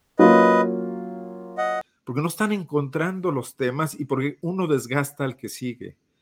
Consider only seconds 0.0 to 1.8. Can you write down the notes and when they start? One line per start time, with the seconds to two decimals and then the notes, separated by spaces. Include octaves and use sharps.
0.19 F#3 A#3 C#4 F4 B4 D#5
1.58 D#5 F#5